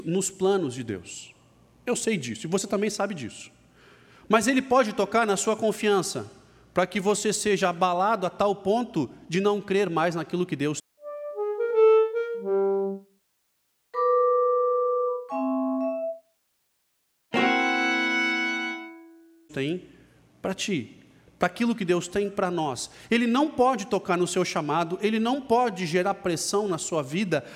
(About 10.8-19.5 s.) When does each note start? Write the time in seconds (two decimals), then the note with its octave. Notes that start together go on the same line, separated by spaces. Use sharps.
11.00 D5
11.35 G#4
11.59 A#4
11.72 A4
12.13 A#4
12.37 G3
13.94 A#4 B4 B5 D6
15.29 C4 E5 G#5 C#6
15.81 E5
17.34 A#3 C4 E4 F#4 F#5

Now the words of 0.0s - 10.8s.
nos planos de Deus. Eu sei disso, e você também sabe disso. Mas ele pode tocar na sua confiança, para que você seja abalado a tal ponto de não crer mais naquilo que Deus